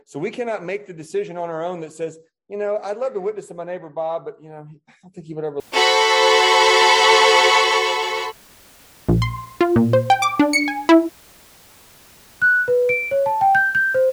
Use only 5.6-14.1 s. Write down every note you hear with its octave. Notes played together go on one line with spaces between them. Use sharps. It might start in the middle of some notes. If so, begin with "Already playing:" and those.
F#4 A4 C5 B5 C#6
A#1
C6
F4
A#2
C5
G5
D6
D4
C#7
G#5
E4
F#6
B4
D7
C#5
A5
G5
G6
G6
C5